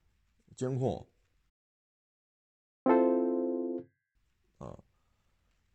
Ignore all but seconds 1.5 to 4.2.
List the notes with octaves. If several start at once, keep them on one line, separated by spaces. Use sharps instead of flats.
C4 E4 F4 A4 C5